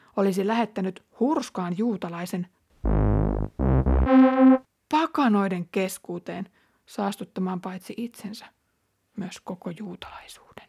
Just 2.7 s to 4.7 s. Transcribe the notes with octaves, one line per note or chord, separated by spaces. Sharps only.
G#1
C2
C2
C4